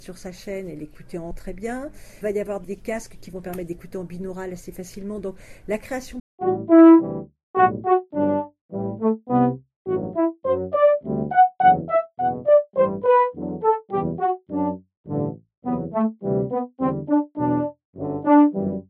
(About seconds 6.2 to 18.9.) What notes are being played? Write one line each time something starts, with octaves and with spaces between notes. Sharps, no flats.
A1 A2 G3 F#4
E4
D2 C3 E3 G3
B1 A2 G3 F#4
F#4
G1 G2 F#3 D4
A1 A2 E3 G3
A3
C2 C3 G3 B3
A1 G2 F#3 F#4
E4
F#2 F#3 C5
D5
D2 C3 G3
F#5
F#1 E2 D3 F#3 F#5
E5
F#1 E2 B2 F#5
D5
A1 G2 E3 G3 C5
B4
E2 D3 F#3
A4
F#1 E2 B2 G3 G4
F#4
F#2 F#3 D4
A1 G2 D3
F#1 E2 C3 F#3 B3
A3
D2 C3 E3 G3
B3
E2 D3 G3 C4
D4
E2 B2 F#3 D4
G1 F#2 D3
D4
G1 F#2 E3 G3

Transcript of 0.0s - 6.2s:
sur sa chaîne et l'écouter en très bien. Il va y avoir des casques qui vont permettre d'écouter en binaural assez facilement. Donc la création